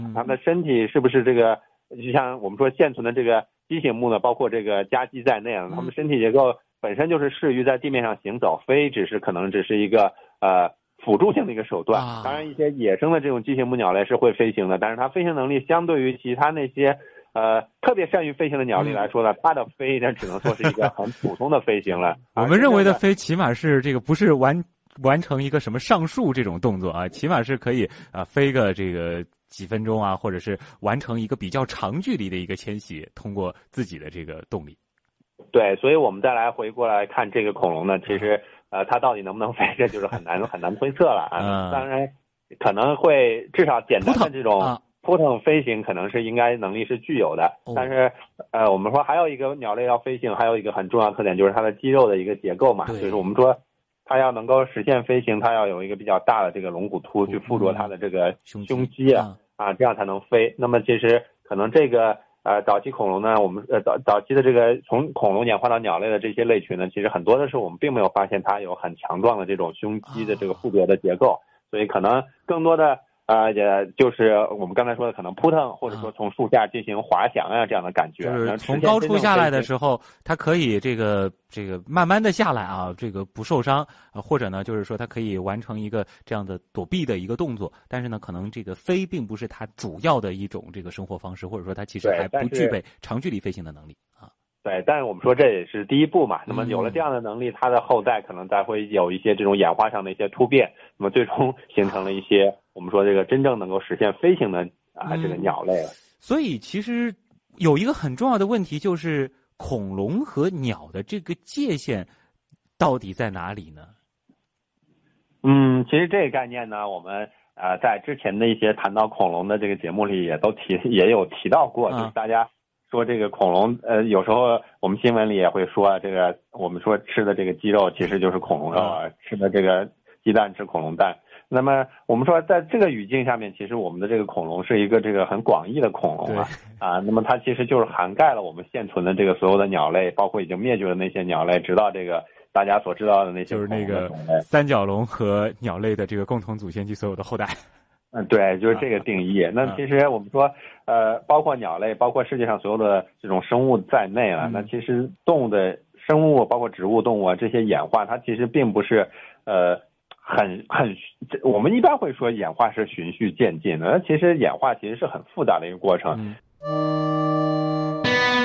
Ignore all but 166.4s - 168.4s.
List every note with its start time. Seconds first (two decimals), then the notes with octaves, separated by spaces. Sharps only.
166.63 D#3 D5
168.05 B3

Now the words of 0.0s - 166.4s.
它的身体是不是这个就像我们说现存的这个。鸡形目呢，包括这个家鸡在内啊，它们身体结构本身就是适于在地面上行走，飞只是可能只是一个呃辅助性的一个手段。当然，一些野生的这种畸形目鸟类是会飞行的，但是它飞行能力相对于其他那些呃特别善于飞行的鸟类来说呢，它的飞那只能说是一个很普通的飞行了。我们认为的飞，起码是这个不是完完成一个什么上树这种动作啊，起码是可以啊飞个这个。几分钟啊，或者是完成一个比较长距离的一个迁徙，通过自己的这个动力。对，所以我们再来回过来看这个恐龙呢，其实呃，它到底能不能飞，这就是很难很难推测了啊。当然，可能会至少简单的这种扑腾飞行，可能是应该能力是具有的。但是呃，我们说还有一个鸟类要飞行，还有一个很重要特点就是它的肌肉的一个结构嘛，就是我们说。它要能够实现飞行，它要有一个比较大的这个龙骨突去附着它的这个胸肌啊啊，这样才能飞。那么其实可能这个呃早期恐龙呢，我们呃早早期的这个从恐龙演化到鸟类的这些类群呢，其实很多的时候我们并没有发现它有很强壮的这种胸肌的这个腹部的结构，所以可能更多的。啊，也就是我们刚才说的，可能扑腾，或者说从树下进行滑翔啊，这样的感觉。就是从高处下来的时候，它可以这个这个慢慢的下来啊，这个不受伤啊，或者呢，就是说它可以完成一个这样的躲避的一个动作。但是呢，可能这个飞并不是它主要的一种这个生活方式，或者说它其实还不具备长距离飞行的能力啊。对，但是我们说这也是第一步嘛。那么有了这样的能力，它的后代可能才会有一些这种演化上的一些突变，那么最终 形成了一些。我们说这个真正能够实现飞行的啊，这个鸟类了。所以其实有一个很重要的问题，就是恐龙和鸟的这个界限到底在哪里呢？嗯，其实这个概念呢，我们呃在之前的一些谈到恐龙的这个节目里也都提也有提到过，就是大家说这个恐龙呃有时候我们新闻里也会说这个我们说吃的这个鸡肉其实就是恐龙肉啊，吃的这个鸡蛋吃恐龙蛋。那么我们说，在这个语境下面，其实我们的这个恐龙是一个这个很广义的恐龙啊啊。那么它其实就是涵盖了我们现存的这个所有的鸟类，包括已经灭绝的那些鸟类，直到这个大家所知道的那些就是那个三角龙和鸟类的这个共同祖先及所有的后代。嗯，对，就是这个定义。那其实我们说，呃，包括鸟类，包括世界上所有的这种生物在内了。那其实动物的生物，包括植物、动物啊这些演化，它其实并不是呃。很很，我们一般会说演化是循序渐进的，那其实演化其实是很复杂的一个过程。